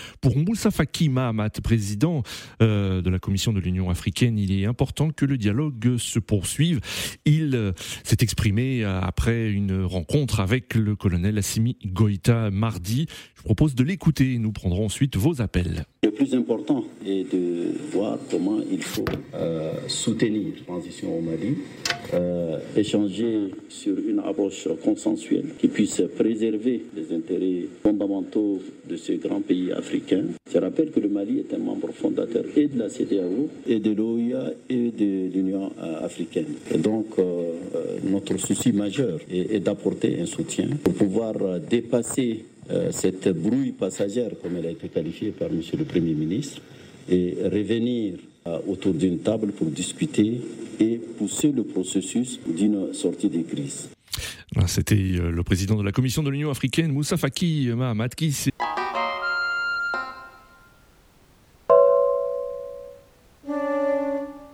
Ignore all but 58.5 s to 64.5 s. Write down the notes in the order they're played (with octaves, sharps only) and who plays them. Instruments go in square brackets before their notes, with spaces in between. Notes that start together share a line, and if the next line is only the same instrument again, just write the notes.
[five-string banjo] D#3 G#5 B5
B3 F#4 G4
[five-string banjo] F#3 A#3 D#5 [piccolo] C6
[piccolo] F6
[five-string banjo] C4
[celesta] B4 C#5 E5 C6
[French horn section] C#4 [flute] D4